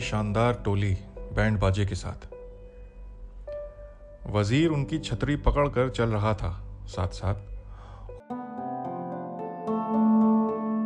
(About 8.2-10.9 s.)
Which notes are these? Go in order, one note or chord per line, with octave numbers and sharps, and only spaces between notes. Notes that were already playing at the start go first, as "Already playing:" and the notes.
Already playing: D4
B3
C3
F3
D4
A4
A3
D4
A3
A4